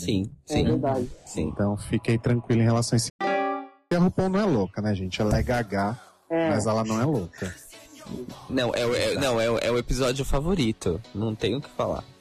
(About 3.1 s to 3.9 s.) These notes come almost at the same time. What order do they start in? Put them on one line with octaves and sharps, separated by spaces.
G4 D5 C#4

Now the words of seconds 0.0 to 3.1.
Sim, É sim, verdade. sim. Então fiquei tranquilo em relação a isso.